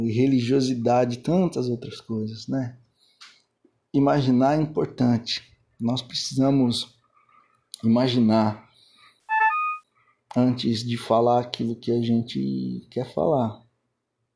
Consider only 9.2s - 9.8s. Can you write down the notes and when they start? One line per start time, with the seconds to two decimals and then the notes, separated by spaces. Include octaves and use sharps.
9.30 A5
9.40 A5
9.50 D#6